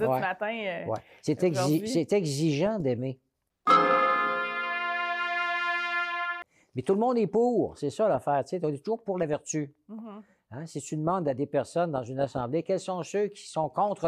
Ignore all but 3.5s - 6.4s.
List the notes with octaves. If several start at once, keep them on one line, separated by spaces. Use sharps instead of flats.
A#3 F4 G#4 C5 D#6 E6